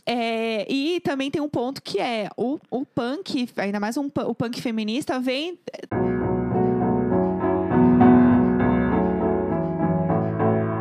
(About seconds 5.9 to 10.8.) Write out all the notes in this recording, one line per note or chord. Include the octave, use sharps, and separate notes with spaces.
C#2 B2 F#3
C#2 B2 F#3
C#2 B2 F#3 A3 F#4
C#2 B2 F#3 A3 F#4
F#2 F#3 C#4 E4
F#2 F#3 C#4 E4
F#1 E2 B2 F#3 B3
F#1 E2 B2 F#3 B3
C#2 B2 F#3
C#2 B2 F#3
F#2 F#3 A3 C#4 E4
F#2 F#3 A3 C#4 E4
F#2 E3 C#4 E4
F#2 E3 C#4 E4
A1 A2 A3 F#4
A1 A2 A3 F#4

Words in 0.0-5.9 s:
É, e também tem um ponto que é o, o punk, ainda mais um, o punk feminista, vem